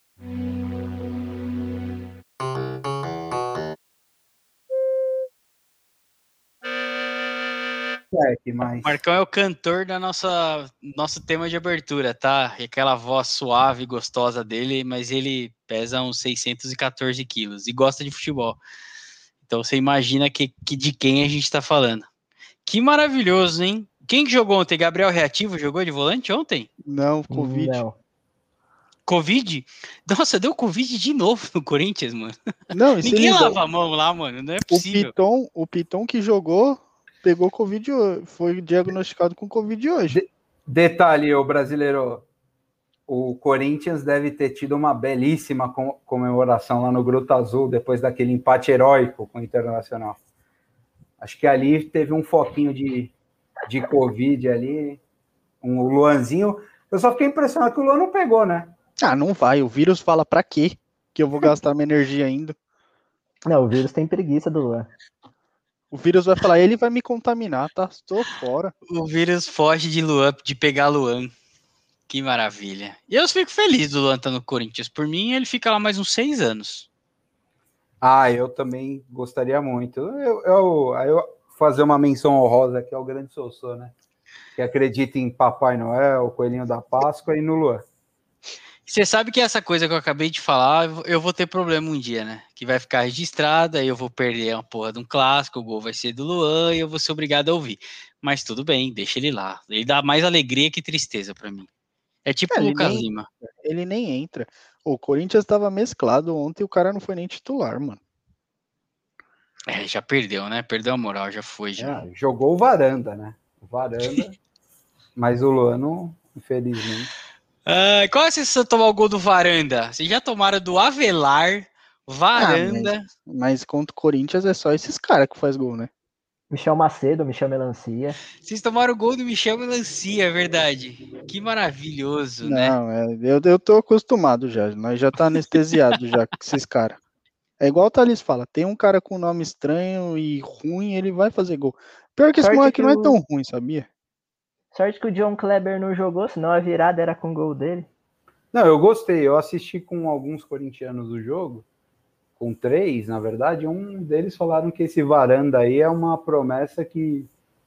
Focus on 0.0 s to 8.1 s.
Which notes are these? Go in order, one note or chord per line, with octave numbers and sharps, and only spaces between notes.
F#2 B3
C3
C2
C#3
E2
B2
D#2
C5
B3 A#4 C5 D5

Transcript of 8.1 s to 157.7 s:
Mac, mas... Marcão é o cantor da nossa nosso tema de abertura, tá? E aquela voz suave e gostosa dele, mas ele pesa uns 614 quilos e gosta de futebol. Então você imagina que, que de quem a gente tá falando. Que maravilhoso, hein? Quem que jogou ontem? Gabriel Reativo jogou de volante ontem? Não, Covid. Não. Covid? Nossa, deu Covid de novo no Corinthians, mano. Não, Ninguém lava a mão lá, mano. Não é o possível. Piton, o Piton que jogou pegou Covid, ho- foi diagnosticado com Covid hoje. Detalhe, o brasileiro, o Corinthians deve ter tido uma belíssima com- comemoração lá no Gruta Azul, depois daquele empate heróico com o Internacional. Acho que ali teve um foquinho de, de Covid ali, um Luanzinho. Eu só fiquei impressionado que o Luan não pegou, né? Ah, não vai. O vírus fala pra quê? Que eu vou gastar minha energia ainda. Não, o vírus tem preguiça do Luan. O vírus vai falar, ele vai me contaminar, tá? Estou fora. O vírus foge de Luan, de pegar Luan. Que maravilha. E eu fico feliz do Luan estar no Corinthians. Por mim, ele fica lá mais uns seis anos. Ah, eu também gostaria muito. Eu, eu, aí eu fazer uma menção honrosa aqui ao grande Sossô, né? Que acredita em Papai Noel, Coelhinho da Páscoa e no Luan. Você sabe que essa coisa que eu acabei de falar, eu vou- ter problema um dia, né? Que vai ficar registrada, aí eu vou perder uma porra de um clássico, o gol vai ser do Luan e eu vou ser obrigado a ouvir. Mas tudo bem, deixa ele lá. Ele dá mais alegria que tristeza pra mim. É tipo É, o ele Lucas nem- Lima. Ele nem entra. O Corinthians tava mesclado ontem e o cara não foi nem titular, mano. É, já perdeu, né? Perdeu a moral, já foi, já. É, jogou o Varanda, né? O Varanda. mas o Luano, infelizmente. Ah, qual é a sensação de tomar o gol do Varanda? Vocês já tomaram do Avelar, Varanda. Mas contra o Corinthians é só esses caras que faz gol, né? Michel Macedo, Michel Melancia. Vocês tomaram o gol do Michel Melancia, é verdade. Que maravilhoso, né? Não, é, eu, eu tô acostumado já. Nós já tá anestesiado já com esses caras. É igual o Thales fala, tem um cara com nome estranho e ruim, ele vai fazer gol. Pior que esse moleque que não é tão ruim, sabia? Sorte que o John Kleber não jogou, senão a virada era com o gol dele. Não, eu gostei. Eu assisti com alguns corintianos o jogo, com três, na verdade. Um deles falaram que esse Varanda aí é uma promessa que